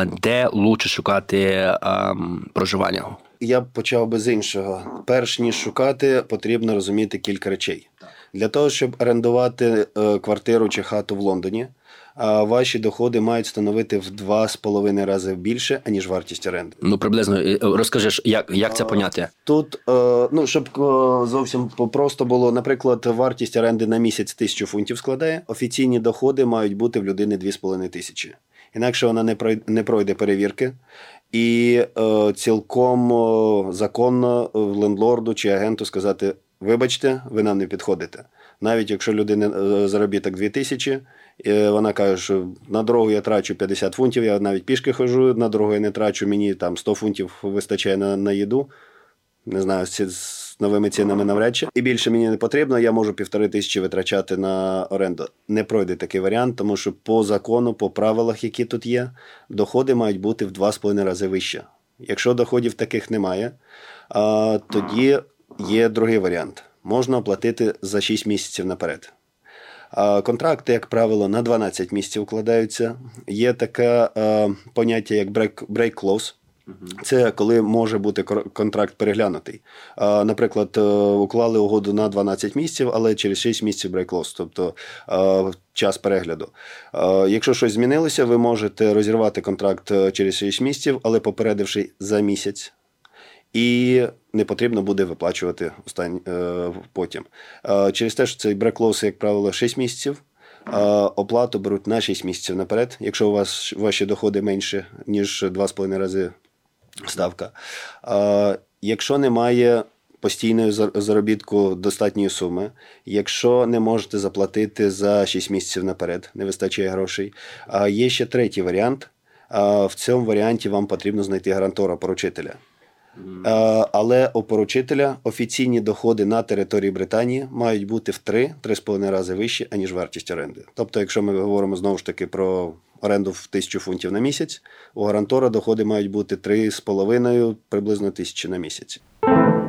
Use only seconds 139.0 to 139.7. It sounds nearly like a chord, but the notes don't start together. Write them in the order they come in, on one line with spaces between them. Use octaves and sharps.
A4 C4 A3 E3